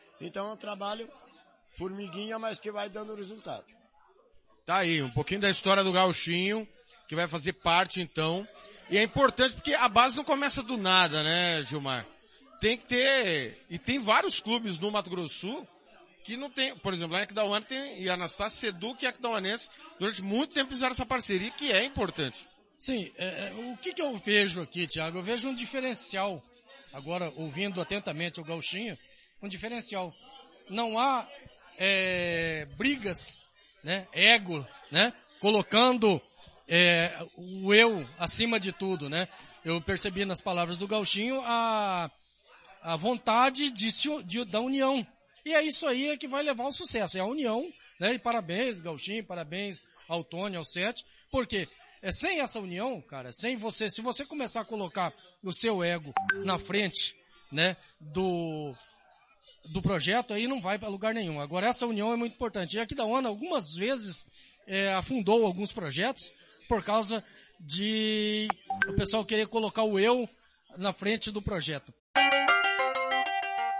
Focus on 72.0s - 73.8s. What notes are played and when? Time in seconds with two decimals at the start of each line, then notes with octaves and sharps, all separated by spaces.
72.16 C#4 G5 G6
72.32 C#4
72.48 G4 F5 F6
72.64 G4
72.79 C4
72.95 C4
73.11 G4
73.26 G4
73.42 G4
73.58 A#3